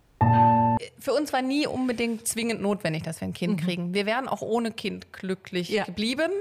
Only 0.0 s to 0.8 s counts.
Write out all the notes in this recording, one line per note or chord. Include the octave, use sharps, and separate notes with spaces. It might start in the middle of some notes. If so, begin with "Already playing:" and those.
A#2 A5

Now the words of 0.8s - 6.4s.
für uns war nie unbedingt zwingend notwendig, dass wir ein Kind mhm. kriegen. Wir wären auch ohne Kind glücklich ja. geblieben.